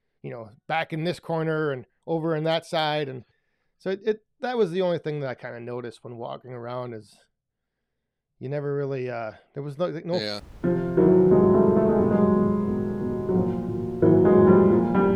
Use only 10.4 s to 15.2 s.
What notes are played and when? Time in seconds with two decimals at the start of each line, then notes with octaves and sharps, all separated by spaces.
10.63 C3 F3
10.97 D#3 E3 F#3
11.31 C3 F#3 G#3
11.54 G3 A3
11.65 D#3
11.76 A3
11.88 G#3
11.99 B2 G3
12.10 F#3 G#3
12.33 B2
12.67 B2
13.01 B2
13.29 F#3
13.35 A#2 F3
13.68 A#2
14.02 A#2 E3 F#3
14.25 F#3 G#3
14.37 A#2
14.47 F3 G3
14.70 A#2 F3
14.95 G3